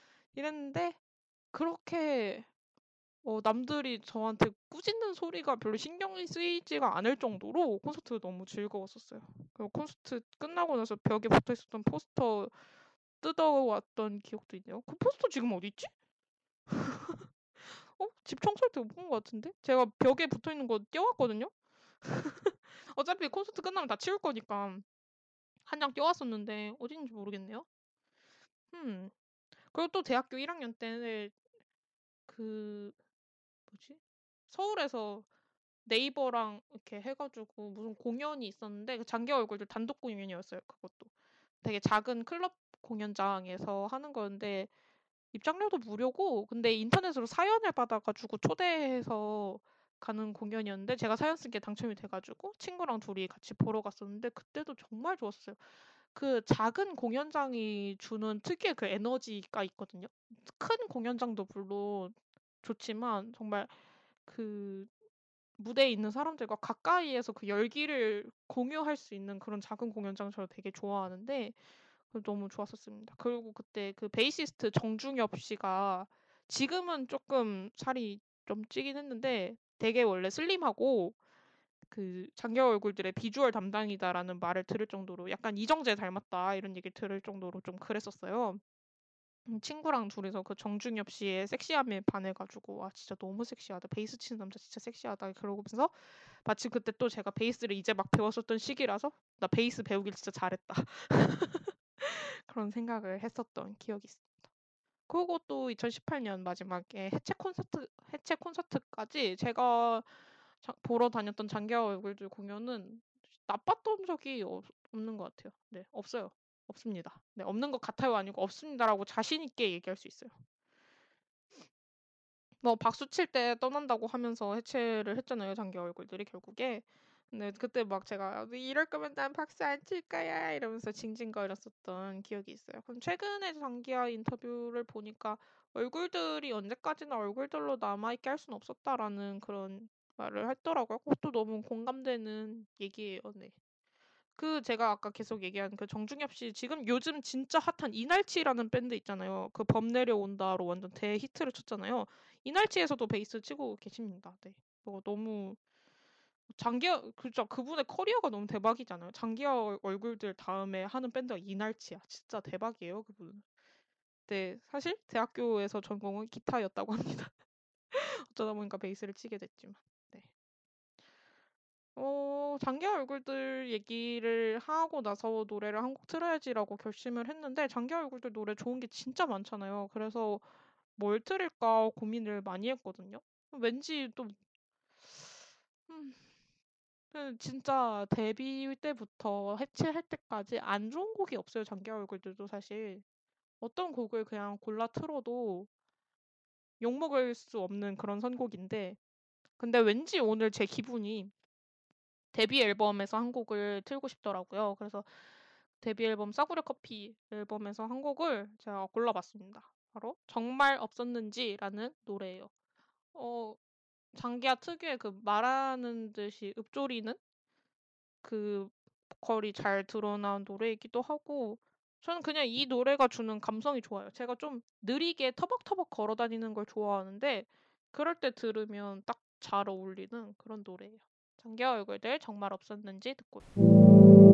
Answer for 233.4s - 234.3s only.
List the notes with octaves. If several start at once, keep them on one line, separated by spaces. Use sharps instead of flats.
A2 E3 G3